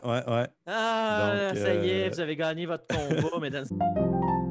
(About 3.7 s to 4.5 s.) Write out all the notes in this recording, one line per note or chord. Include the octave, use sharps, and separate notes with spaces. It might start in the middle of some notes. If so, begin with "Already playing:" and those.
Already playing: G2 F3
F5
C2 C3 F3 D#5
G5
A#5
A5